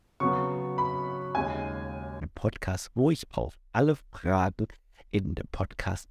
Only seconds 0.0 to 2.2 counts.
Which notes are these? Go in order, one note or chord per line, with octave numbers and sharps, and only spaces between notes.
C#3 F#3 B3 C#6
B5
D#2 C#3 G#3 G#5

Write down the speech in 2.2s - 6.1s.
dem Podcast, wo ich auf alle Fragen in dem Podcast